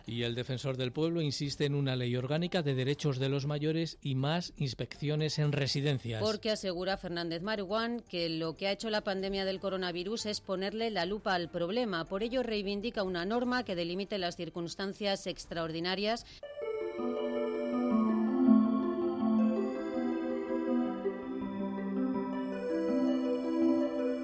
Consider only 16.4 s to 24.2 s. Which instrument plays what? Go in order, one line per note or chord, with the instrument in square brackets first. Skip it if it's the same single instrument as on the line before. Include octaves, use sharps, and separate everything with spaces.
[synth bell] D5
A4
F4
B3
D5
A4
F4
B3
A3
F4
C4
A3
A3
F4
C4
A3
C5
G4
E4
B3
C5
G4
E4
B3
G3
G4
C4
G3
G3
G4
C4
G3
D5
B4
E4
C4
D5
B4
E4
C4
D5
B4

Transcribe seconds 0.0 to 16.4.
Y el defensor del pueblo insiste en una ley orgánica de derechos de los mayores y más inspecciones en residencias. Porque asegura Fernández Maruán que lo que ha hecho la pandemia del coronavirus es ponerle la lupa al problema. Por ello reivindica una norma que delimite las circunstancias extraordinarias